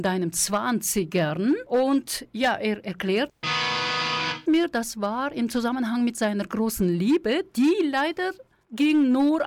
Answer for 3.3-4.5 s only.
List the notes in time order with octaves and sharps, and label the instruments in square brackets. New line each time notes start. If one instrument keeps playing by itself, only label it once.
[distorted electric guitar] D#3 B3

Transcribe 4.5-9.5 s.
mir, das war im Zusammenhang mit seiner großen Liebe, die leider ging nur